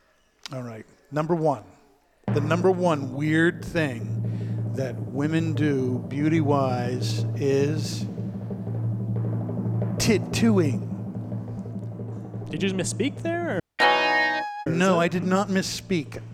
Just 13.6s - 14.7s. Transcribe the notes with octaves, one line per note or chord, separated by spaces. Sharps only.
B2 E3 F#3 D#4 G#5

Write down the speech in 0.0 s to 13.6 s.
All right, number one, the number one weird thing that women do beauty wise is tattooing. Did you misspeak there?